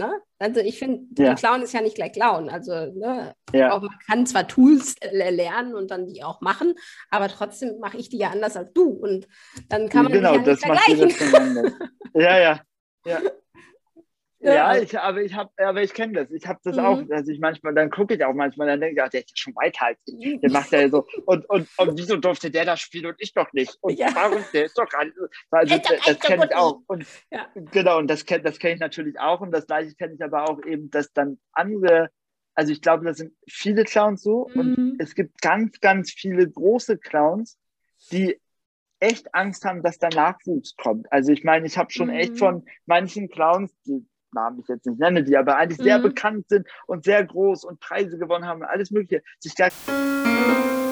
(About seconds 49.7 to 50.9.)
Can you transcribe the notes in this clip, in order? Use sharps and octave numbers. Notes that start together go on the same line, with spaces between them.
C#4
A#3
B3
C4